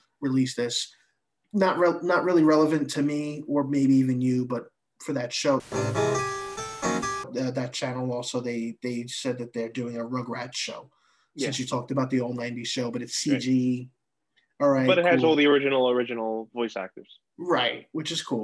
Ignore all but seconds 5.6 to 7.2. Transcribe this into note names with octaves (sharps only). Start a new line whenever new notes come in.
A1 C3 D4
C3 E3 F3 G#3
G4 G#5
A4 G5
D#3 F3 F#3 A#3 C4 C#4
G4 G#5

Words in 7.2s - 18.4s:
uh, that channel also they they said that they're doing a Rugrats show. Yeah. Since you talked about the old '90s show, but it's CG. Right. All right, but it has all the original original voice actors. Right, which is cool.